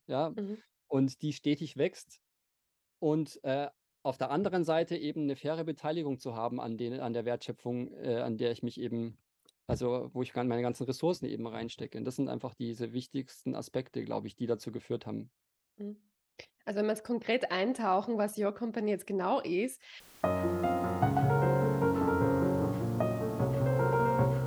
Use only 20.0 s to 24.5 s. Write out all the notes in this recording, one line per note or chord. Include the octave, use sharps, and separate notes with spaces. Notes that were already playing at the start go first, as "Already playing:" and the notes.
F#2 D#5
F3
C4 F5
F#2
C#2 F#5
F#5
C#3
A#4
F#3 C5
A3
F#1 A#4
A4
F2
A#4
C#3 C5
F#3
A#1
A#2
F#3 D#5
A3
C2 C#5
C#5
C3
C5
A4
F#3 A#4
A#4
A#3
C5
C2 C#5